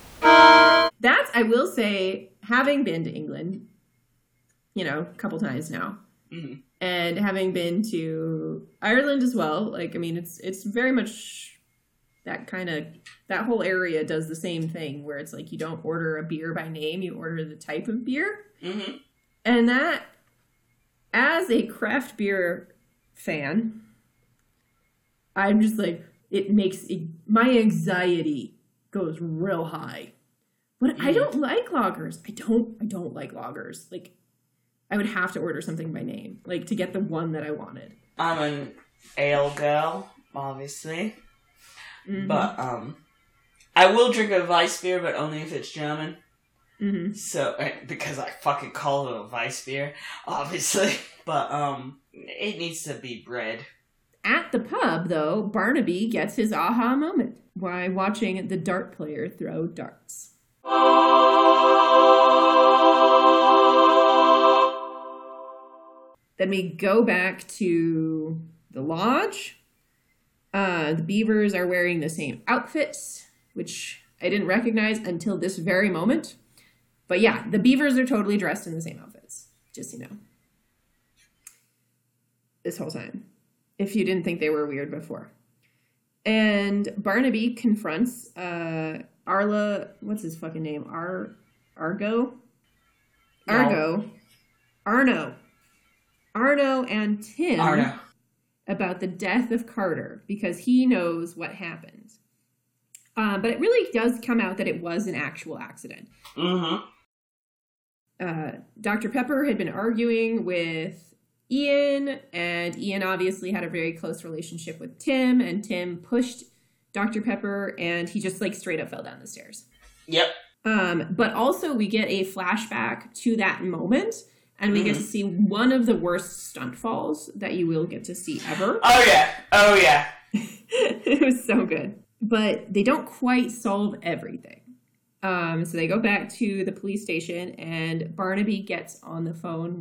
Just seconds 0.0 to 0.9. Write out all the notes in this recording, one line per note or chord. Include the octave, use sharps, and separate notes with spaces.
D#4 E4 A#4 C6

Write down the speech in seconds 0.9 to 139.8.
That's I will say, having been to England, you know, a couple times now, Mhm. and having been to Ireland as well. Like, I mean, it's it's very much that kind of that whole area does the same thing where it's like you don't order a beer by name, you order the type of beer, Mm-hmm. and that as a craft beer fan, I'm just like it makes it, my anxiety goes real high. But I Mm. don't like lagers I don't I don't like lagers Like I would have to order something by name, like to get the one that I wanted. I'm an ale girl, obviously. Mhm. But um I will drink a Weiss beer, but only if it's German. Mhm. So because I fucking call it a Weiss beer, obviously. But um it needs to be bread. At the pub, though, Barnaby gets his aha moment while watching the dart player throw darts. Then we go back to the lodge. Uh, the beavers are wearing the same outfits, which I didn't recognize until this very moment. But yeah, the beavers are totally dressed in the same outfits, just so you know. This whole time, if you didn't think they were weird before. And Barnaby confronts uh, Arla, what's his fucking name? Ar Argo? No. Argo. Arno. Arno and Tim Arno. About the death of Carter because he knows what happened. Uh, but it really does come out that it was an actual accident. Mm-hmm. Uh, Dr. Pepper had been arguing with Ian, and Ian obviously had a very close relationship with Tim, and Tim pushed Dr. Pepper, and he just like straight up fell down the stairs. Yep. Um, but also, we get a flashback to that moment, and we get to see one of the worst stunt falls that you will get to see ever. Oh yeah. Oh yeah. it was so good. But they don't quite solve everything. Um, so they go back to the police station, and Barnaby gets on the phone